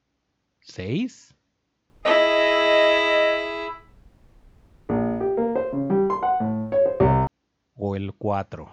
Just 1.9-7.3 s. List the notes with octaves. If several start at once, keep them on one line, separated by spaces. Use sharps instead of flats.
E4 G#4 D#5
A#1
G4
A#3
C5
C#3
G3
C6
F#5
A2
C#5
C5
C2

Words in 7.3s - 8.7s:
o el 4.